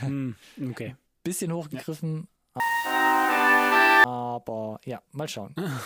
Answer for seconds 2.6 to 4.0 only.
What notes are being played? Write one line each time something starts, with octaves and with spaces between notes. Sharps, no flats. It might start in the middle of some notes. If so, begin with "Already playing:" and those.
Already playing: A#5
C4 D#4 F#4
B3 D4 G4 A5
E4 G4 A5